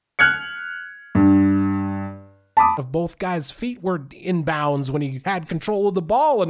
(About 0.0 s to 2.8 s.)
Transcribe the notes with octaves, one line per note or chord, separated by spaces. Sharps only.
F6 F#6 G#6 C#7
G2
A5 B5 D6 D#6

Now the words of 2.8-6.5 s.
if both guys' feet were in bounds when he had control of the ball and